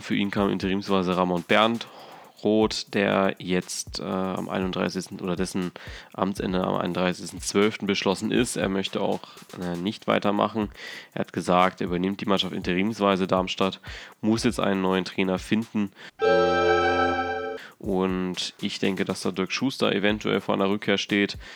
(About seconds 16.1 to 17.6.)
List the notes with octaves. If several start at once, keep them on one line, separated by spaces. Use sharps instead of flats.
F2 A4 A#4 C#5 G5 E6